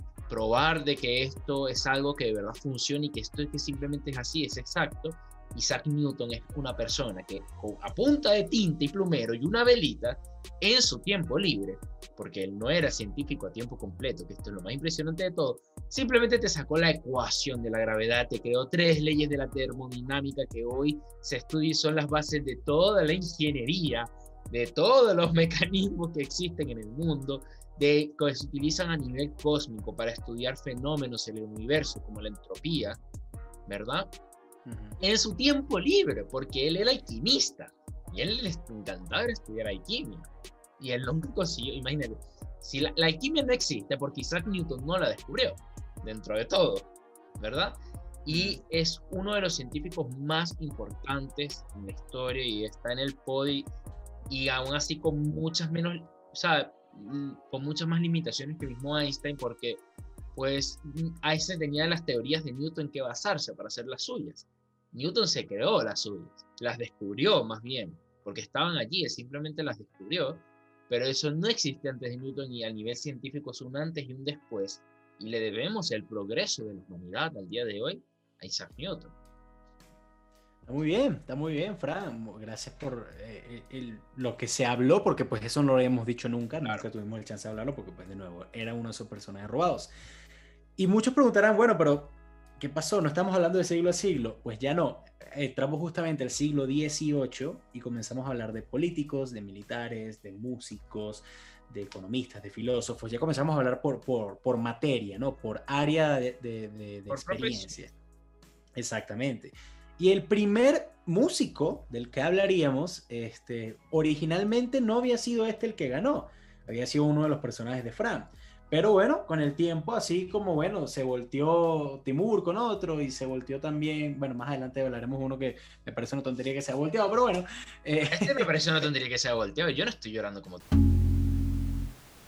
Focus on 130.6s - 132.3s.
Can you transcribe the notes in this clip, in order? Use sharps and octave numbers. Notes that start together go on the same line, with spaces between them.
F1 C#4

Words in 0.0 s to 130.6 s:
probar de que esto es algo que de verdad funciona y que esto que simplemente es así, es exacto. Isaac Newton es una persona que a punta de tinta y plumero y una velita en su tiempo libre, porque él no era científico a tiempo completo, que esto es lo más impresionante de todo, simplemente te sacó la ecuación de la gravedad, te creó tres leyes de la termodinámica que hoy se estudian y son las bases de toda la ingeniería, de todos los mecanismos que existen en el mundo, de, que se utilizan a nivel cósmico para estudiar fenómenos en el universo como la entropía, ¿verdad? En su tiempo libre, porque él era alquimista y él le encantaba estudiar alquimia. Y él nunca consiguió, imagínate, si la, alquimia no existe porque Isaac Newton no la descubrió, dentro de todo, ¿verdad? Y es uno de los científicos más importantes en la historia y está en el podio y aún así con muchas menos, o sea, Mm, con muchas más limitaciones que el mismo Einstein, porque pues Einstein tenía las teorías de Newton que basarse para hacer las suyas. Newton se creó las suyas, las descubrió más bien, porque estaban allí, simplemente las descubrió, pero eso no existe antes de Newton y a nivel científico es un antes y un después, y le debemos el progreso de la humanidad al día de hoy a Isaac Newton muy bien, está muy bien, Fran. Gracias por eh, lo que se habló, porque pues eso no lo habíamos dicho nunca, nunca tuvimos el chance de hablarlo, porque pues de nuevo, era uno de esos personajes robados. Y muchos preguntarán, bueno, pero ¿qué pasó? ¿No estamos hablando de siglo a siglo? Pues ya no. Entramos justamente al siglo XVIII y comenzamos a hablar de políticos, de militares, de músicos, de economistas, de filósofos. Ya comenzamos a hablar por, por, por materia, ¿no? Por área de, de, de, de experiencia. Exactamente. Y el primer músico del que hablaríamos, este, originalmente no había sido este el que ganó, había sido uno de los personajes de Fran. Pero bueno, con el tiempo, así como bueno, se volteó Timur con otro y se volteó también, bueno, más adelante hablaremos uno que me parece una tontería que se ha volteado, pero bueno. Eh, este me parece una tontería que se ha volteado, yo no estoy llorando como